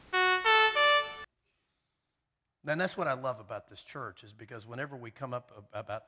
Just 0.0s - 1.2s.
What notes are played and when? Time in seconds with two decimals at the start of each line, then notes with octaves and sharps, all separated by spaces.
0.13 F#4
0.45 A4
0.76 D5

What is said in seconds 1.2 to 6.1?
And that's what I love about this church is because whenever we come up about